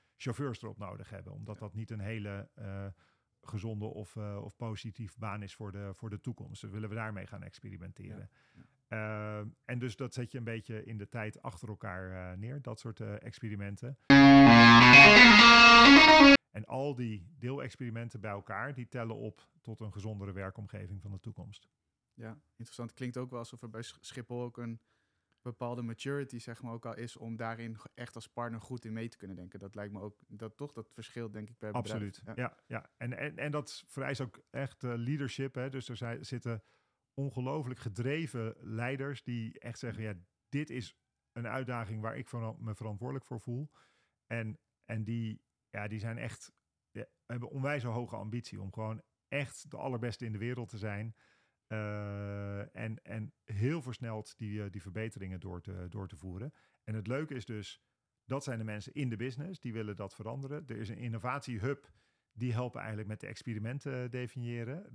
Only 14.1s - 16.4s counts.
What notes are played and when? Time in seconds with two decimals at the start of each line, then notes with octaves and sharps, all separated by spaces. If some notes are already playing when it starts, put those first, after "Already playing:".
Already playing: C#3
14.46 A#2
14.81 B2
14.93 C#3
15.05 G#3
15.16 B3
15.24 A#3
15.31 G#3
15.39 A#3
15.85 C#4
15.96 D#4
16.08 D#4
16.20 C#4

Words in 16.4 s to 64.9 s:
En al die deelexperimenten bij elkaar, die tellen op tot een gezondere werkomgeving van de toekomst. Ja, interessant. Klinkt ook wel alsof er bij Schiphol ook een bepaalde maturity, zeg maar, ook al is om daarin echt als partner goed in mee te kunnen denken. Dat lijkt me ook, dat toch, dat verschil denk ik per bedrijf. Absoluut, ja. ja, ja. En, en, en dat vereist ook echt leadership. Hè? Dus er zijn, zitten ongelooflijk gedreven leiders die echt zeggen, ja, dit is een uitdaging waar ik van, me verantwoordelijk voor voel. En, en die, ja, die zijn echt, ja, hebben onwijs hoge ambitie om gewoon echt de allerbeste in de wereld te zijn. Uh, en, en heel versneld die, eh, die verbeteringen door te, door te voeren. En het leuke is dus, dat zijn de mensen in de business, die willen dat veranderen. Er is een innovatiehub, die helpen eigenlijk met de experimenten definiëren.